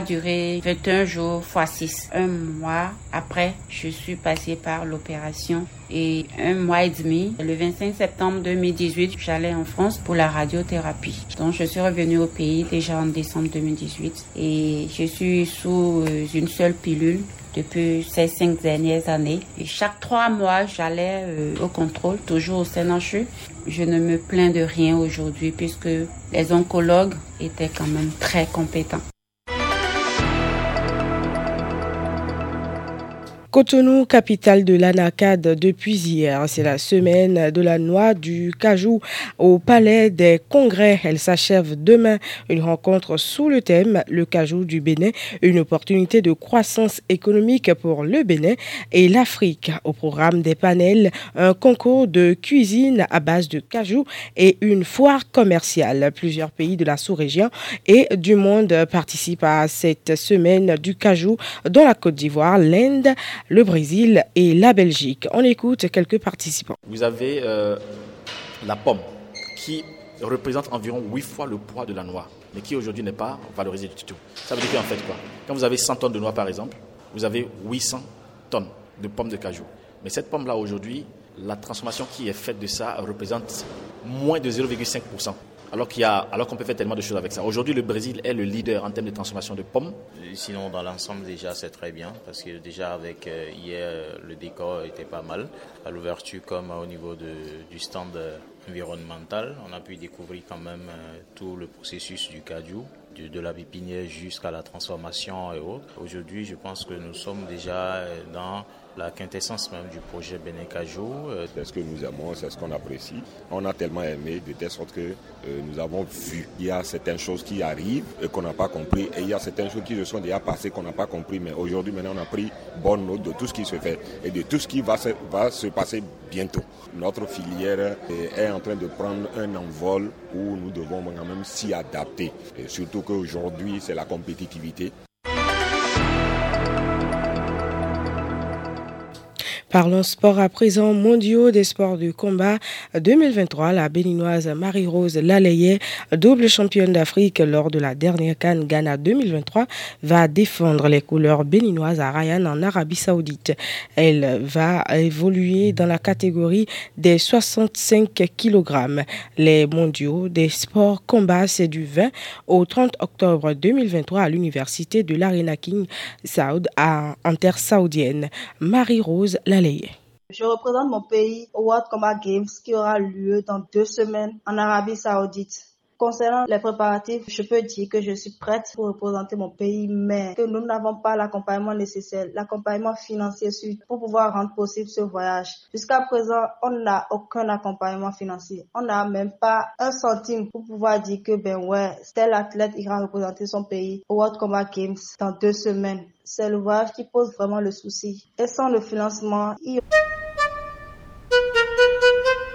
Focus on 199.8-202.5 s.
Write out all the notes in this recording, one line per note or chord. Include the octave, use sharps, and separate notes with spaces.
D#5
D5
B4
A#4
B4
B4
C5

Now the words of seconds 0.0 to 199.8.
duré 21 jours x 6. Un mois après, je suis passée par l'opération et un mois et demi, le 25 septembre 2018, j'allais en France pour la radiothérapie. Donc je suis revenue au pays déjà en décembre 2018 et je suis sous euh, une seule pilule depuis ces cinq dernières années. Et chaque trois mois, j'allais euh, au contrôle, toujours au CNHU. Je ne me plains de rien aujourd'hui puisque les oncologues étaient quand même très compétents. Cotonou, capitale de l'Anacade depuis hier. C'est la semaine de la noix du cajou au Palais des Congrès. Elle s'achève demain. Une rencontre sous le thème Le cajou du Bénin, une opportunité de croissance économique pour le Bénin et l'Afrique. Au programme des panels, un concours de cuisine à base de cajou et une foire commerciale. Plusieurs pays de la sous-région et du monde participent à cette semaine du cajou dans la Côte d'Ivoire, l'Inde, le Brésil et la Belgique. On écoute quelques participants. Vous avez euh, la pomme qui représente environ 8 fois le poids de la noix, mais qui aujourd'hui n'est pas valorisée du tout. Ça veut dire qu'en fait Quand vous avez 100 tonnes de noix par exemple, vous avez 800 tonnes de pommes de cajou. Mais cette pomme-là aujourd'hui, la transformation qui est faite de ça représente moins de 0,5% alors qu'il y qu'on peut faire tellement de choses avec ça. Aujourd'hui, le Brésil est le leader en termes de transformation de pommes. Sinon, dans l'ensemble, déjà, c'est très bien parce que déjà avec euh, hier, le décor était pas mal à l'ouverture comme au niveau du stand environnemental. On a pu découvrir quand même euh, tout le processus du cajou, de, la pépinière jusqu'à la transformation et autres. Aujourd'hui, je pense que nous sommes déjà euh, dans la quintessence même du projet Cajou. Euh, c'est ce que nous aimons, c'est ce qu'on apprécie. On a tellement aimé de telle sorte que euh, nous avons vu. Il y a certaines choses qui arrivent et qu'on n'a pas compris et il y a certaines choses qui se sont déjà passées qu'on n'a pas compris. Mais aujourd'hui, maintenant, on a pris bonne note de tout ce qui se fait et de tout ce qui va se, va se passer bientôt. Notre filière est en train de prendre un envol où nous devons quand même s'y adapter. Et surtout qu'aujourd'hui, c'est la compétitivité. Parlons sport à présent. Mondiaux des sports du combat 2023. La béninoise Marie-Rose Lalayet, double championne d'Afrique lors de la dernière Cannes Ghana 2023, va défendre les couleurs béninoises à Ryan en Arabie Saoudite. Elle va évoluer dans la catégorie des 65 kg. Les mondiaux des sports combat, c'est du 20 au 30 octobre 2023 à l'université de l'Arena King Saoud en terre saoudienne. Marie-Rose Lalayet je représente mon pays au World Combat Games qui aura lieu dans deux semaines en Arabie Saoudite. Concernant les préparatifs, je peux dire que je suis prête pour représenter mon pays, mais que nous n'avons pas l'accompagnement nécessaire, l'accompagnement financier pour pouvoir rendre possible ce voyage. Jusqu'à présent, on n'a aucun accompagnement financier. On n'a même pas un centime pour pouvoir dire que, ben ouais, tel athlète ira représenter son pays au World Combat Games dans deux semaines c'est le voyage qui pose vraiment le souci. Et sans le financement, il n'y